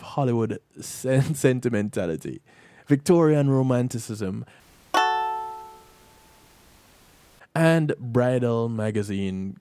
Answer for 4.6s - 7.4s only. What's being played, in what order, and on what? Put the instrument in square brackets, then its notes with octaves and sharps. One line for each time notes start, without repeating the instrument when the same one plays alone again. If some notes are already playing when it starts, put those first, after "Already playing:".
[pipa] F#4 A4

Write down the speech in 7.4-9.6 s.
and bridal magazine